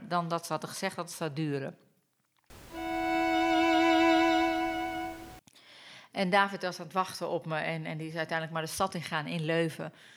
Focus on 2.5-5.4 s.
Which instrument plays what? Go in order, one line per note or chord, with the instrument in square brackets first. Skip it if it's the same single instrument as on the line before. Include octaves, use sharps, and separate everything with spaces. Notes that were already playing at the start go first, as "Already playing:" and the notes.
[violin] E4 F#5